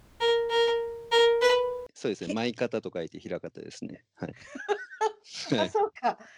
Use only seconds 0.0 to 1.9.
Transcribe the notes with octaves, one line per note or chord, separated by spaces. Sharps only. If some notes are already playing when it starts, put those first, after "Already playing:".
A#4
A#4
A#4
B4